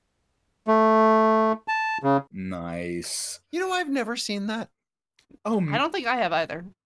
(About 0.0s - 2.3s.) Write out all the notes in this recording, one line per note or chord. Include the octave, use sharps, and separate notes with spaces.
A3
A5
C#3